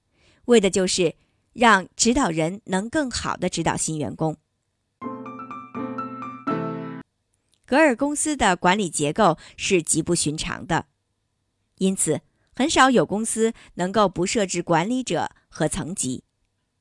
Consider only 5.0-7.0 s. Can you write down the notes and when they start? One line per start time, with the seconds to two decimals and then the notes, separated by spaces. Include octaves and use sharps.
5.02 B2 A3 C4 C6
5.26 D6
5.39 E6
5.51 D6
5.75 B2 A3 C4 D6
5.98 E6
6.22 D6
6.47 C3 E3 A3 E6